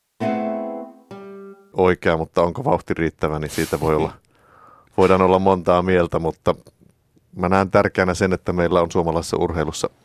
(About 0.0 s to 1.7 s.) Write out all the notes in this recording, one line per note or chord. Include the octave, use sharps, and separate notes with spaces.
A3 B3 C4 E4 G#4 B4
G3